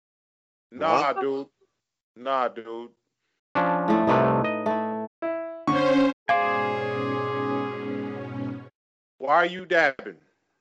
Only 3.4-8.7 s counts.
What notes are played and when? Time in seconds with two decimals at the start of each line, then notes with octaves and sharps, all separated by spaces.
3.55 F3 C#4 D4
3.88 A2 A3 E4
4.07 C2 C3 A3 D#4 B4 C#5
4.44 D#5
4.66 A3 E4
5.22 E4
5.67 D3 C#4 C5 C#6
6.29 G#2 B2 C#4 G#4 C5 D5 F5 G#5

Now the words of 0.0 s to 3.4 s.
Nah, What? dude. Nah, dude.